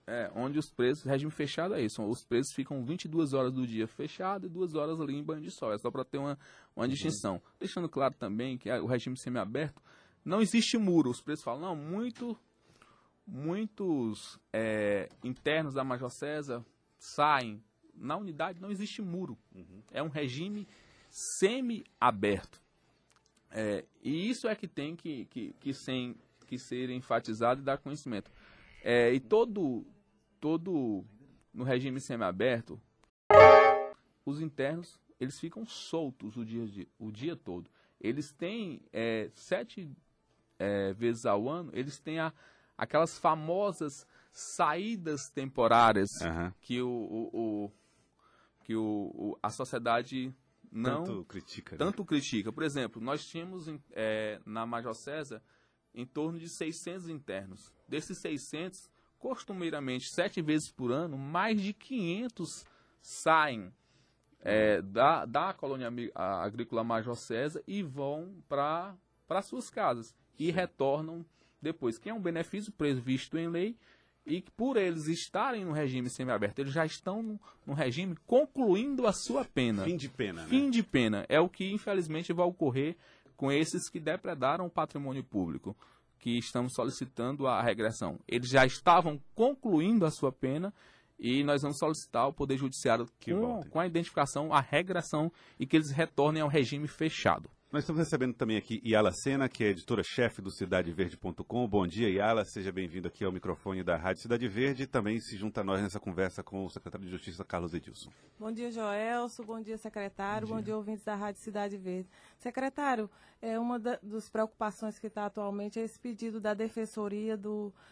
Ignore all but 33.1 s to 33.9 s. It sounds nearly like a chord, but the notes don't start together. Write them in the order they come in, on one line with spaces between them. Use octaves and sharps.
G#4 D#5 C#5 A4 G5